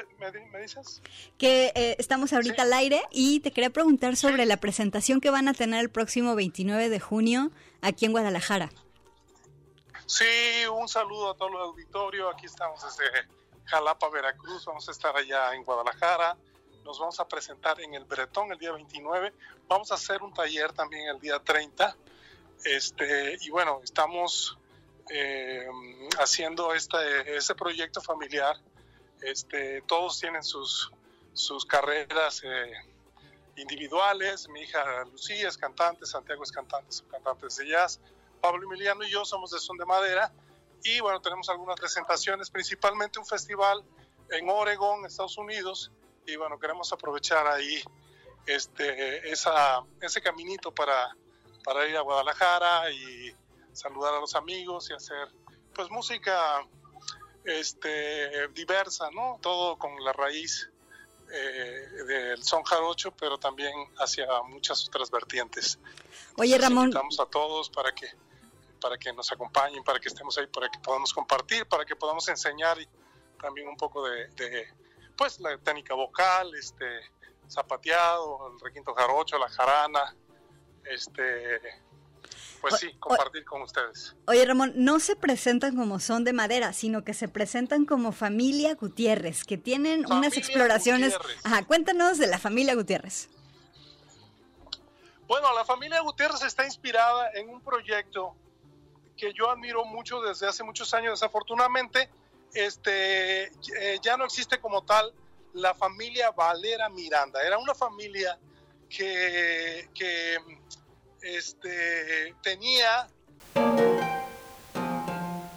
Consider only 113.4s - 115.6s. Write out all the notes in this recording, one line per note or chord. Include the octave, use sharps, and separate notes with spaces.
E2 A#3 C#5 D5 F5 A5
E3 F3 F#4 A#4
C5 G5
E2 F3
F3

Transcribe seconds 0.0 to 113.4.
me, dices? Que eh, estamos ahorita al aire y te quería preguntar sobre la presentación que van a tener el próximo 29 de junio aquí en Guadalajara. Sí, un saludo a todo el auditorio. Aquí estamos desde Jalapa, Veracruz. Vamos a estar allá en Guadalajara nos vamos a presentar en el Bretón el día 29, vamos a hacer un taller también el día 30, este, y bueno, estamos eh, haciendo este, este proyecto familiar. Este, todos tienen sus, sus carreras eh, individuales. Mi hija Lucía es cantante, Santiago es cantante, son cantantes de jazz. Pablo Emiliano y yo somos de Son de Madera. Y bueno, tenemos algunas presentaciones, principalmente un festival en Oregon, Estados Unidos. Y bueno, queremos aprovechar ahí este, esa, ese caminito para, para ir a Guadalajara y saludar a los amigos y hacer pues música este, diversa, ¿no? Todo con la raíz eh, del son jarocho, pero también hacia muchas otras vertientes. Oye, Ramón. Invitamos a todos para que para que nos acompañen, para que estemos ahí, para que podamos compartir, para que podamos enseñar también un poco de, de pues la técnica vocal, este zapateado, el requinto jarocho, la jarana, este pues sí, compartir con ustedes. Oye, Ramón, no se presentan como son de madera, sino que se presentan como familia Gutiérrez, que tienen unas exploraciones. Ajá, cuéntanos de la familia Gutiérrez. Bueno, la familia Gutiérrez está inspirada en un proyecto que yo admiro mucho desde hace muchos años. Desafortunadamente, este, eh, ya no existe como tal la familia Valera Miranda. Era una familia que, que este, tenía